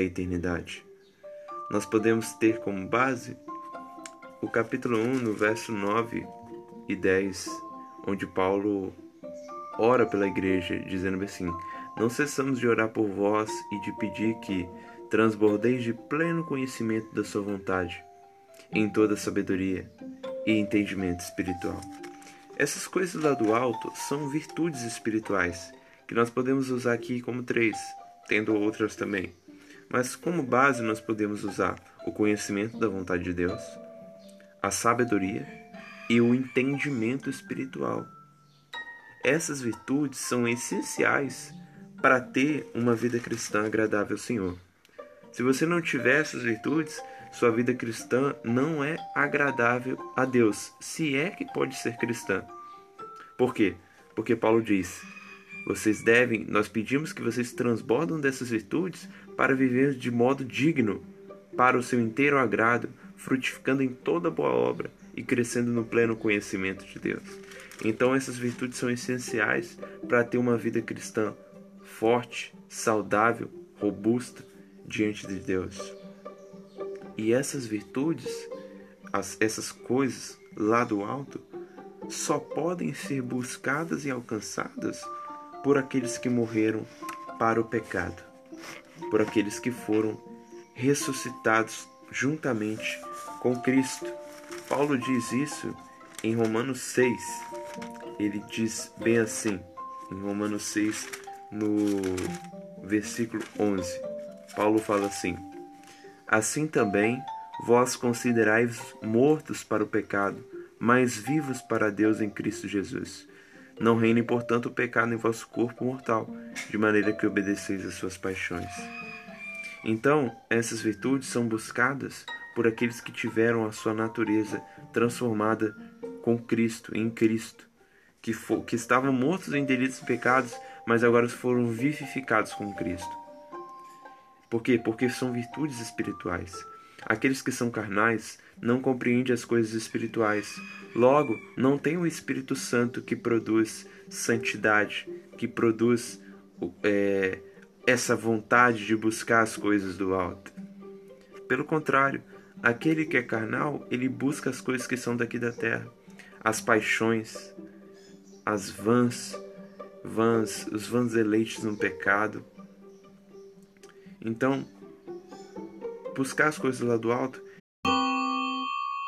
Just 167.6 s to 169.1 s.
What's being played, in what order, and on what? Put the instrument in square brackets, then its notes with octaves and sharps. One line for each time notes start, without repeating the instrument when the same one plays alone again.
[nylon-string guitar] C4 B4 [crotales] C#6 D6 G7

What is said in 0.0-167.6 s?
eternidade? Nós podemos ter como base o capítulo 1, no verso 9 e 10, onde Paulo ora pela igreja, dizendo assim: Não cessamos de orar por vós e de pedir que transbordeis de pleno conhecimento da Sua vontade, em toda sabedoria e entendimento espiritual. Essas coisas lá do alto são virtudes espirituais que nós podemos usar aqui como três, tendo outras também. Mas como base nós podemos usar o conhecimento da vontade de Deus, a sabedoria e o entendimento espiritual. Essas virtudes são essenciais para ter uma vida cristã agradável ao Senhor. Se você não tiver essas virtudes, sua vida cristã não é agradável a Deus, se é que pode ser cristã. Por quê? Porque Paulo diz: vocês devem, nós pedimos que vocês transbordam dessas virtudes para viver de modo digno, para o seu inteiro agrado, frutificando em toda boa obra e crescendo no pleno conhecimento de Deus. Então, essas virtudes são essenciais para ter uma vida cristã forte, saudável, robusta diante de Deus. E essas virtudes, as, essas coisas lá do alto, só podem ser buscadas e alcançadas por aqueles que morreram para o pecado, por aqueles que foram ressuscitados juntamente com Cristo. Paulo diz isso em Romanos 6. Ele diz bem assim, em Romanos 6, no versículo 11. Paulo fala assim: Assim também vós considerais mortos para o pecado, mas vivos para Deus em Cristo Jesus. Não reine, portanto, o pecado em vosso corpo mortal, de maneira que obedeceis às suas paixões. Então, essas virtudes são buscadas por aqueles que tiveram a sua natureza transformada com Cristo, em Cristo, que, for, que estavam mortos em delitos e pecados, mas agora foram vivificados com Cristo. Por quê? Porque são virtudes espirituais. Aqueles que são carnais não compreendem as coisas espirituais. Logo, não tem o Espírito Santo que produz santidade, que produz é, essa vontade de buscar as coisas do alto. Pelo contrário, aquele que é carnal, ele busca as coisas que são daqui da terra, as paixões, as vãs, vãs, os vãs eleitos no pecado. Então, buscar as coisas lá do alto